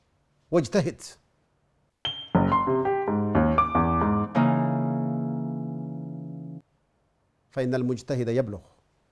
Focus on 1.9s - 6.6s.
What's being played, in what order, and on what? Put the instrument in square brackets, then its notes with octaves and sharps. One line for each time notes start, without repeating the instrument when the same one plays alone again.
[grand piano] G7
F#1
C6
C3
G4
G#2
D#2
D6
E2
G#2
[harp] C#3 E3 A#3 D#4